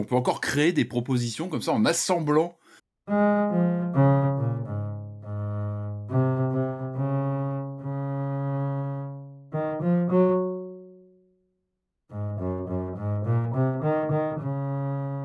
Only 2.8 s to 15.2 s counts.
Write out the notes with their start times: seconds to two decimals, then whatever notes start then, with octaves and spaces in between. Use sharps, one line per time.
3.08 G#3
3.51 F3
3.94 C#3
4.37 A#2
4.66 G#2
5.23 G#2
6.09 C3
6.51 C3
6.94 C#3
7.81 C#3
9.52 D#3
9.81 F3
10.10 F#3
12.10 G#2
12.39 F#2
12.68 F#2
12.96 G#2
13.25 A#2
13.54 C3
13.82 D#3
14.11 D#3
14.39 C#3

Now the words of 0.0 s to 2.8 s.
on peut encore créer des propositions comme ça en assemblant